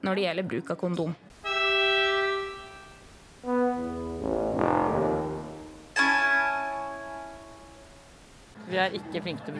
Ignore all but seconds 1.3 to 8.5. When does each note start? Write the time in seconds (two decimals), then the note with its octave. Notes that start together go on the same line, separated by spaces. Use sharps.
1.46 G4 E5
3.45 B3
3.76 E2
4.20 A1
4.54 F1
4.89 D#2
5.96 C#4 E4 G#5 A5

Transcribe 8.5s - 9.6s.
Vi er ikke flinke til å